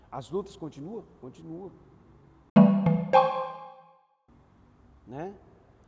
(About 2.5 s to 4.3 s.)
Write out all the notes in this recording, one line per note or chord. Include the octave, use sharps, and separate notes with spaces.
E3 G3 A3
E3
C5 G5 G#5 C6 C#6